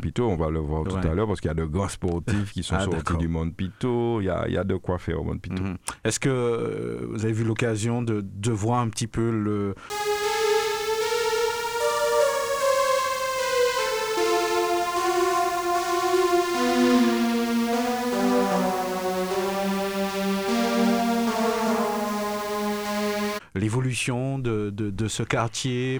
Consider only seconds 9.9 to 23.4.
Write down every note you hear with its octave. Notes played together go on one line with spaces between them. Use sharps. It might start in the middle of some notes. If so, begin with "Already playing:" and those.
Already playing: G#4
A4
A#4
D5
C#5
C5
B4
A4
F4
F#4
F4
F#4
F4
B3
A#3
B3
G3
F#3
G3
G3
A#3
A3
G#3
G#3
G#3